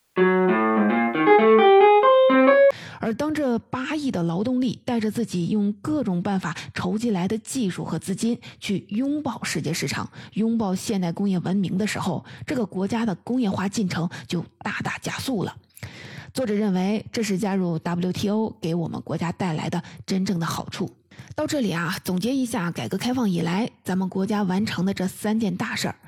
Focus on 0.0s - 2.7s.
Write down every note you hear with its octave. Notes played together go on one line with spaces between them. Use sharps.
F#3
A2
G#2
A#2
D#3
G#4
A3
G4
G#4
C5
C4
C#5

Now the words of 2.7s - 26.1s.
而当这八亿的劳动力带着自己用各种办法筹集来的技术和资金，去拥抱世界市场，拥抱现代工业文明的时候，这个国家的工业化进程就大大加速了。作者认为，这是加入 WTO 给我们国家带来的真正的好处。到这里啊，总结一下改革开放以来咱们国家完成的这三件大事儿。